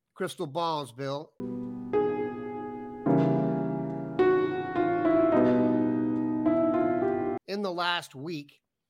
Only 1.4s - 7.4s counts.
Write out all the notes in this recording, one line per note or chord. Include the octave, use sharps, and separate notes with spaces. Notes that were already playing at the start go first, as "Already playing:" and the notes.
Already playing: B2 G3 B3
G#4
C#3 E3 G3 A#3
F#4
F4
E4
B2 G3 B3 D#4
E4
F4
G4